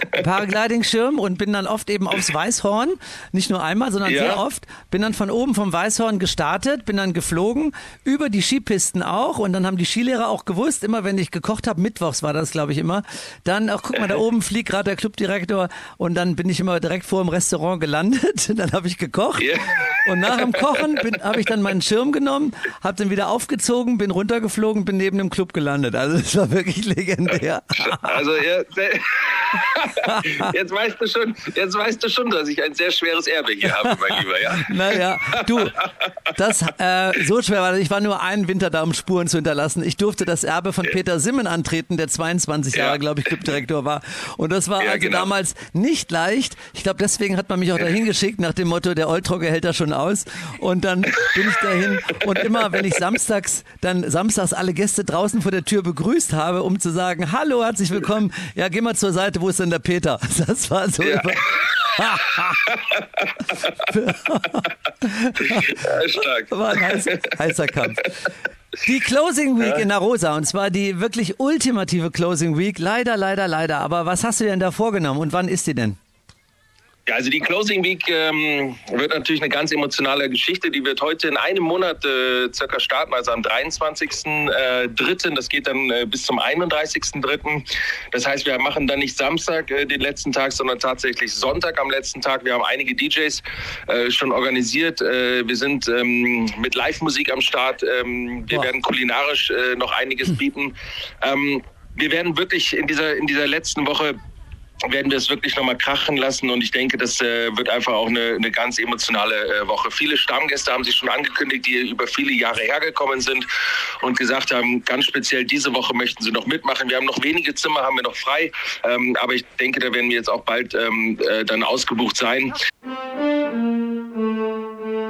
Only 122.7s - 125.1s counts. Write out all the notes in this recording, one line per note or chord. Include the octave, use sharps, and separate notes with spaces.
C4
D4
A#3
A3
A3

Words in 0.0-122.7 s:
Paragliding-Schirm und bin dann oft eben aufs Weißhorn. Nicht nur einmal, sondern ja. sehr oft. Bin dann von oben vom Weißhorn gestartet, bin dann geflogen, über die Skipisten auch. Und dann haben die Skilehrer auch gewusst, immer wenn ich gekocht habe, mittwochs war das, glaube ich, immer. Dann, ach, guck mal, da oben fliegt gerade der Clubdirektor und dann bin ich immer direkt vor dem Restaurant gelandet. Dann habe ich gekocht. Yeah. Und nach dem Kochen habe ich dann meinen Schirm genommen, habe den wieder aufgezogen, bin runtergeflogen, bin neben dem Club gelandet. Also es war wirklich legendär. Also ja, jetzt weißt du schon, jetzt weißt du schon, dass ich ein sehr schweres Erbe hier habe, mein Lieber. Ja. Naja, du, das äh, so schwer war. Ich war nur einen Winter da, um Spuren zu hinterlassen. Ich durfte das Erbe von Peter Simmen an antreten, der 22 Jahre, glaube ich, Clubdirektor war. Und das war ja, also genau. damals nicht leicht. Ich glaube, deswegen hat man mich auch dahin geschickt, nach dem Motto, der Oltrocker hält da schon aus. Und dann bin ich dahin. Und immer, wenn ich samstags, dann samstags alle Gäste draußen vor der Tür begrüßt habe, um zu sagen, hallo, herzlich willkommen. Ja, geh mal zur Seite, wo ist denn der Peter? Das war so ja. über ja, stark. War ein heißer, heißer Kampf. Die Closing Week ja. in Arosa und zwar die wirklich ultimative Closing Week. Leider, leider, leider. Aber was hast du denn da vorgenommen und wann ist die denn? Ja, also die Closing Week ähm, wird natürlich eine ganz emotionale Geschichte. Die wird heute in einem Monat äh, circa starten, also am 23.3. Äh, das geht dann äh, bis zum 31.3. Das heißt, wir machen dann nicht Samstag äh, den letzten Tag, sondern tatsächlich Sonntag am letzten Tag. Wir haben einige DJs äh, schon organisiert. Äh, wir sind ähm, mit Live-Musik am Start. Ähm, wir Boah. werden kulinarisch äh, noch einiges bieten. Ähm, wir werden wirklich in dieser, in dieser letzten Woche werden wir es wirklich nochmal krachen lassen und ich denke, das äh, wird einfach auch eine, eine ganz emotionale äh, Woche. Viele Stammgäste haben sich schon angekündigt, die über viele Jahre hergekommen sind und gesagt haben, ganz speziell diese Woche möchten sie noch mitmachen. Wir haben noch wenige Zimmer, haben wir noch frei, ähm, aber ich denke, da werden wir jetzt auch bald ähm, äh, dann ausgebucht sein.